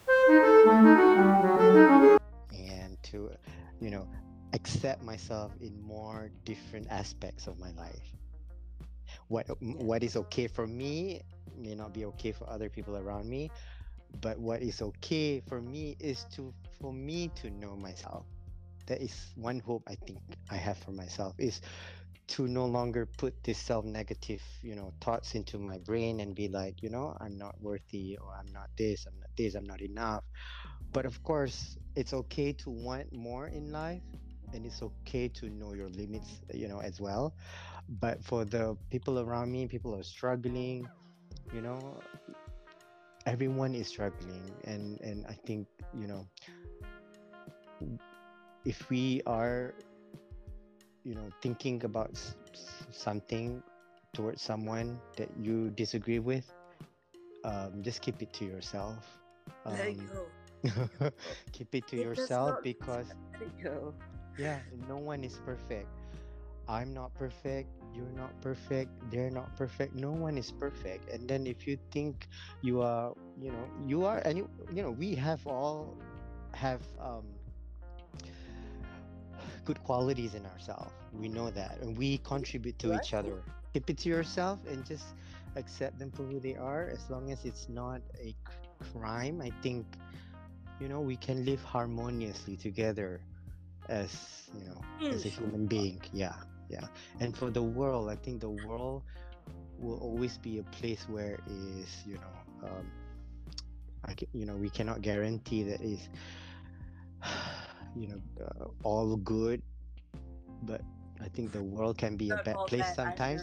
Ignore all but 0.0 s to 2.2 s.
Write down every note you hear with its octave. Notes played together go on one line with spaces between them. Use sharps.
C5
D#4
A4
A3
D#4
F#4
G3
F#3
A4
D#4
C#4
G#4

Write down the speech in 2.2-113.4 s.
and to you know accept myself in more different aspects of my life. What what is okay for me may not be okay for other people around me, but what is okay for me is to for me to know myself that is one hope i think i have for myself is to no longer put this self-negative you know thoughts into my brain and be like you know i'm not worthy or i'm not this i'm not this i'm not enough. But of course it's okay to want more in life and it's okay to know your limits you know as well. But for the people around me people are struggling you know everyone is struggling. And and i think you know if we are you know thinking about something towards someone that you disagree with um, just keep it to yourself Let it um, go. keep it to It yourself because go. yeah no one is perfect i'm not perfect you're not perfect they're not perfect no one is perfect and then if you think you are you know you are and you, you know we have all have um good qualities in ourselves. We know that. And we contribute to each other. Keep it to yourself and just accept them for who they are as long as it's not a crime. I think you know we can live harmoniously together as you know as a Mm. human being. Yeah yeah. And for the world i think the world will always be a place where is you know um I you know we cannot guarantee that is you know uh, all good but i think the world can be a bad place bad either.